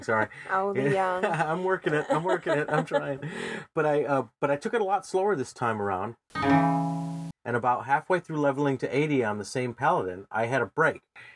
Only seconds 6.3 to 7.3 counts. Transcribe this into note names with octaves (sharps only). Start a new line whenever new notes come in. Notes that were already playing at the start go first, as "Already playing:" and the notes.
D#4
C#3
E3